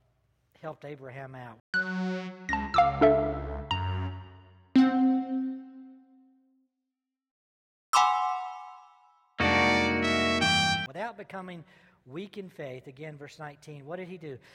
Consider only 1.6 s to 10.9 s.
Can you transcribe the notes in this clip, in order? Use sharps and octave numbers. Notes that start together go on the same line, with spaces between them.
F#3 F#6
C#2 A5 A#6
C#2 F5 D6 E6
D4 A4 E5
F#2 A#5
C4 F#5
F#5 G#5 B5 C6 D6 E6
C2 F2 G#3 A#3 D4 D#4 F#4 D5
E5
G2 E3 G5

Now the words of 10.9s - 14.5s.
Without becoming weak in faith, again, verse 19, what did he do?